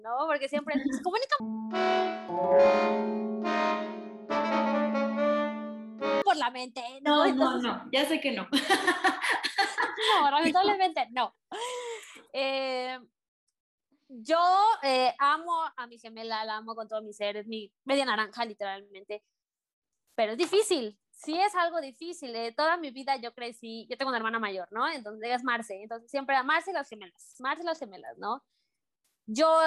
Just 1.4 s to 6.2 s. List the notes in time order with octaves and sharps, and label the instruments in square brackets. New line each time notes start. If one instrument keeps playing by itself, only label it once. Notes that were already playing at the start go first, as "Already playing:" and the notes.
Already playing: [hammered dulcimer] A3
[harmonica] E4 F#4
[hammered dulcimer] F3
F#3
G3
G#3
[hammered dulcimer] A3 [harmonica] D#4 F4
[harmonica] D#4 F4
[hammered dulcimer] A3 [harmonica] D4 E4
[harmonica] E4
C#4 D#4
C#4
D4
C#4
D4
[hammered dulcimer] G#3 [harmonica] C#4 D#4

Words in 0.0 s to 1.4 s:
¿no? Porque siempre se comunican